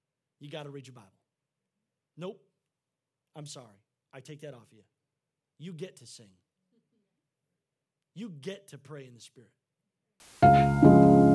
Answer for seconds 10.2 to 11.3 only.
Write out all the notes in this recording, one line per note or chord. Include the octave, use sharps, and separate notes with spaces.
C#2 F5
C#3 F3 G#3